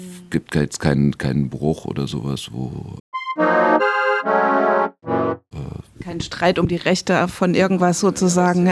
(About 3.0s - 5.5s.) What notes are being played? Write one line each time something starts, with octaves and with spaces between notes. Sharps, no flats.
C6
F3 F#3 A#3 D#4
G#4 C5 F6
F#3 G#3 A3 C#4
F#2 A#2 E3